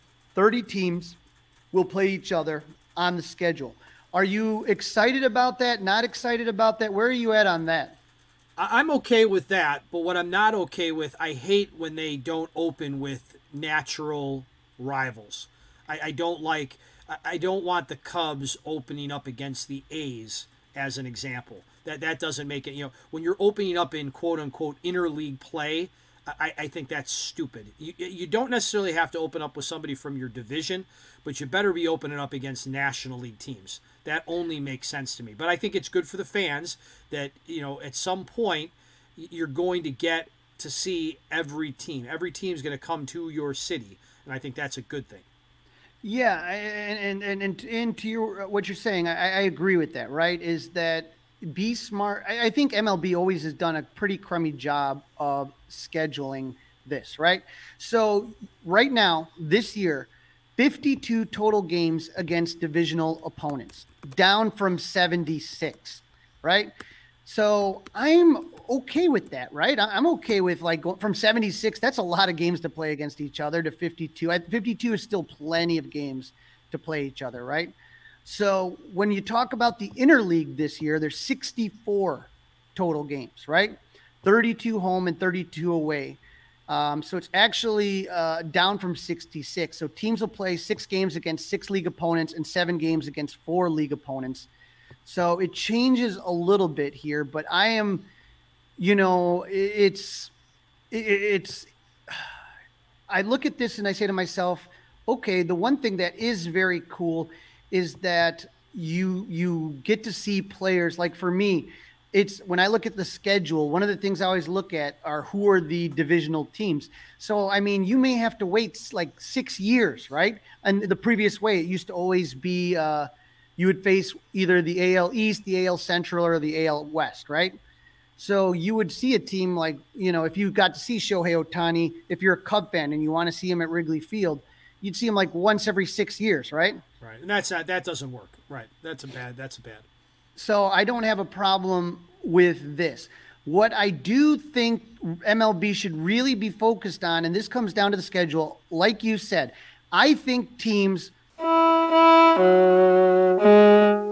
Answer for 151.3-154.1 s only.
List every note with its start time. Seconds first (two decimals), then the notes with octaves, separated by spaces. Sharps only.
151.43 E4
151.92 E4
152.41 F#3
153.40 G#3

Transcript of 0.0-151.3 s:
30 teams will play each other on the schedule. Are you excited about that? Not excited about that? Where are you at on that? I'm okay with that, but what I'm not okay with, I hate when they don't open with natural rivals. I, I don't like, I don't want the Cubs opening up against the A's as an example. That that doesn't make it. You know, when you're opening up in quote unquote interleague play, I, I think that's stupid. You, you don't necessarily have to open up with somebody from your division, but you better be opening up against National League teams. That only makes sense to me. But I think it's good for the fans that, you know, at some point you're going to get to see every team. Every team's going to come to your city. And I think that's a good thing. Yeah, I- and and and, and to your what you're saying, I, I agree with that. Right? Is that be smart? I, I think MLB always has done a pretty crummy job of scheduling this. Right? So right now, this year, 52 total games against divisional opponents, down from 76. Right? So I'm okay with that, right? I'm okay with like going from 76. That's a lot of games to play against each other to 52. 52 is still plenty of games to play each other, right? So when you talk about the interleague this year, there's 64 total games, right? 32 home and 32 away. Um, so it's actually uh, down from 66. So teams will play six games against six league opponents and seven games against four league opponents. So it changes a little bit here, but I am, you know, it's, it's, I look at this and I say to myself, okay, the one thing that is very cool is that you you get to see players like for me it's when I look at the schedule, one of the things I always look at are who are the divisional teams. So, I mean, you may have to wait like six years, right? And the previous way, it used to always be uh, you would face either the AL East, the AL Central, or the AL West, right? So you would see a team like, you know, if you got to see Shohei Ohtani, if you're a Cub fan and you want to see him at Wrigley Field, you'd see him like once every six years, right? Right. And that's not, that doesn't work. Right. That's a bad, that's a bad. So I don't have a problem with this. What I do think MLB should really be focused on, and this comes down to the schedule, like you said, I think teams